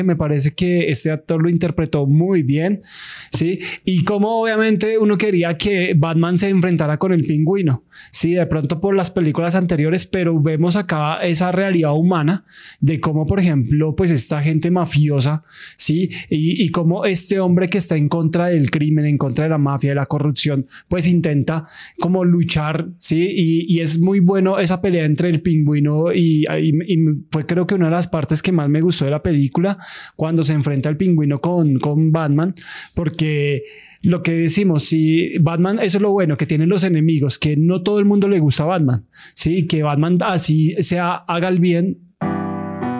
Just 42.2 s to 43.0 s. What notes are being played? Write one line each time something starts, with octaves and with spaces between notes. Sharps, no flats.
G2 E3 G3 B3
B2 B3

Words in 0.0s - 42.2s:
Me parece que este actor lo interpretó muy bien. Sí, y como obviamente uno quería que Batman se enfrentara con el pingüino. Sí, de pronto por las películas anteriores, pero vemos acá esa realidad humana de cómo, por ejemplo, pues esta gente mafiosa, sí, y, y cómo este hombre que está en contra del crimen, en contra de la mafia, de la corrupción, pues intenta como luchar, sí, y, y es muy bueno esa pelea entre el pingüino y, y- y fue creo que una de las partes que más me gustó de la película cuando se enfrenta el pingüino con, con Batman, porque lo que decimos, si Batman, eso es lo bueno, que tiene los enemigos, que no todo el mundo le gusta a Batman, sí, que Batman así sea, haga el bien.